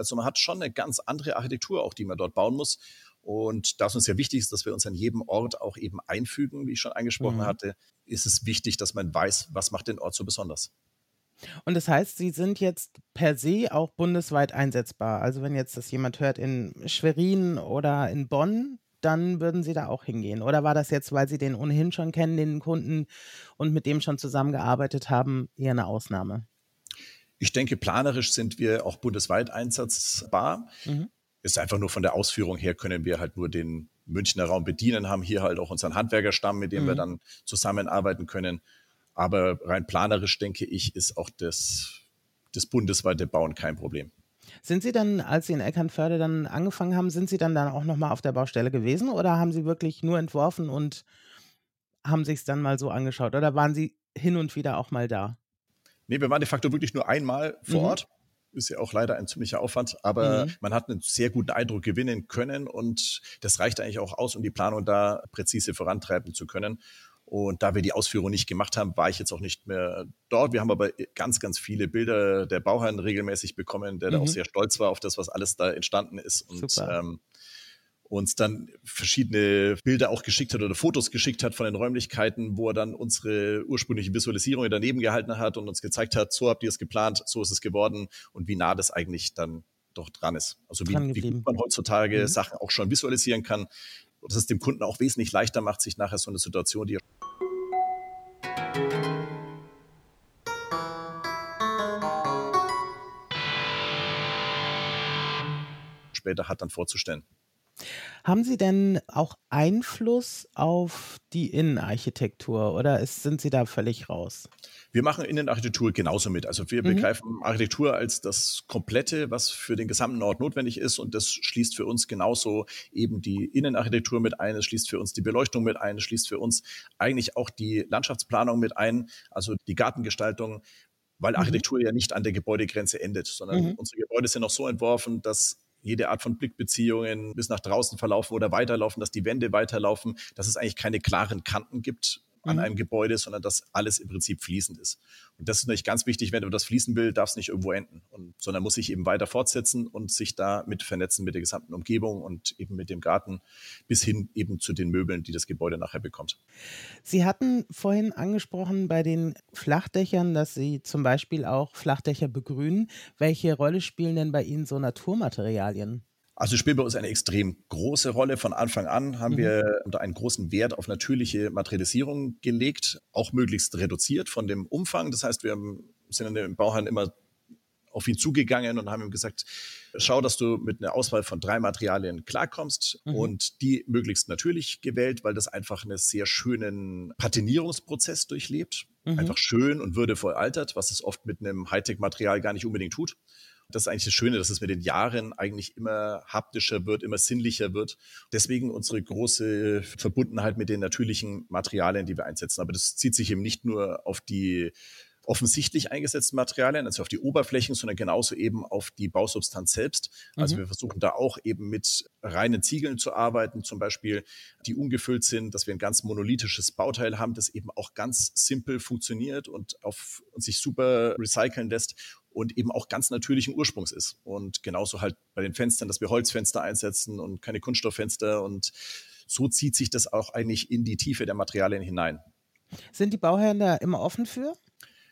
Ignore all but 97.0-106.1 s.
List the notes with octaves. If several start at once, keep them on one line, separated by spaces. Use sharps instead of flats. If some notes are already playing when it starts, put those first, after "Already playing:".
C#6
F#4
F#5
F#4 B4 C#5
E3 A#3 E4
C#3 E3 E5
D#3 A3 C6
B4 C6
A#4
E3
E4
A3
G#3
D#3
C#3
F#4
B5
D3 B4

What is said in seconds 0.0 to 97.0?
Also man hat schon eine ganz andere Architektur auch, die man dort bauen muss. Und da es uns ja wichtig ist, dass wir uns an jedem Ort auch eben einfügen, wie ich schon angesprochen mhm. hatte, ist es wichtig, dass man weiß, was macht den Ort so besonders. Und das heißt, Sie sind jetzt per se auch bundesweit einsetzbar. Also wenn jetzt das jemand hört in Schwerin oder in Bonn, dann würden Sie da auch hingehen. Oder war das jetzt, weil Sie den ohnehin schon kennen, den Kunden und mit dem schon zusammengearbeitet haben, eher eine Ausnahme? Ich denke, planerisch sind wir auch bundesweit einsatzbar. Mhm. Ist einfach nur von der Ausführung her können wir halt nur den Münchner Raum bedienen, haben hier halt auch unseren Handwerkerstamm, mit dem mhm. wir dann zusammenarbeiten können. Aber rein planerisch denke ich, ist auch das, das bundesweite Bauen kein Problem. Sind Sie dann, als Sie in Eckernförde dann angefangen haben, sind Sie dann dann auch nochmal auf der Baustelle gewesen oder haben Sie wirklich nur entworfen und haben sich es dann mal so angeschaut oder waren Sie hin und wieder auch mal da? Nee, wir waren de facto wirklich nur einmal vor mhm. Ort. Ist ja auch leider ein ziemlicher Aufwand, aber mhm. man hat einen sehr guten Eindruck gewinnen können und das reicht eigentlich auch aus, um die Planung da präzise vorantreiben zu können. Und da wir die Ausführung nicht gemacht haben, war ich jetzt auch nicht mehr dort. Wir haben aber ganz, ganz viele Bilder der Bauherren regelmäßig bekommen, der mhm. da auch mhm. sehr stolz war auf das, was alles da entstanden ist. Und ähm, uns dann verschiedene Bilder auch geschickt hat oder Fotos geschickt hat von den Räumlichkeiten, wo er dann unsere ursprüngliche Visualisierung daneben gehalten hat und uns gezeigt hat, so habt ihr es geplant, so ist es geworden und wie nah das eigentlich dann doch dran ist. Also wie, wie gut man heutzutage mhm. Sachen auch schon visualisieren kann, dass es dem Kunden auch wesentlich leichter macht, sich nachher so eine Situation, die er